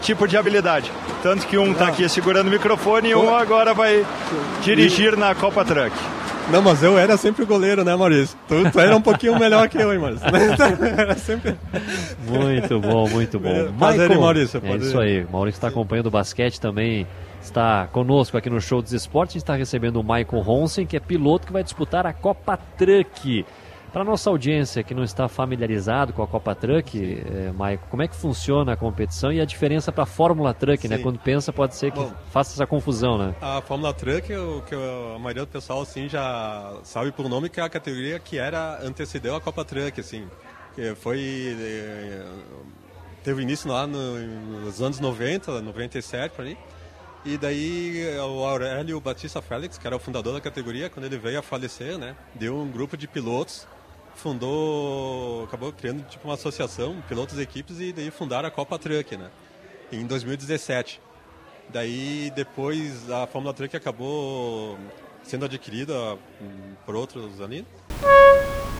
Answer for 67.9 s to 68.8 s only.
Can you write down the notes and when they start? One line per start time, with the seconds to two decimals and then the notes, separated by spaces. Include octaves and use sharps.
68.05 C#5